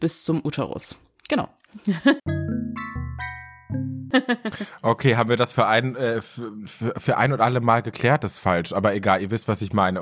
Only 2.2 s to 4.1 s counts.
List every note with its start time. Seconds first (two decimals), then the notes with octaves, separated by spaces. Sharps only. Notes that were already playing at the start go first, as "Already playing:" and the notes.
2.26 F#2 D3 E4 D#5 G#6
2.48 A3 B3
2.76 C6 C#6 E6 A6 B6
2.96 D#2 B2
3.19 F#5 B5 G6 A#6 B6 C#7
3.70 G#2 C#3 C4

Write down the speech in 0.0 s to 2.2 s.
bis zum Uterus. Genau.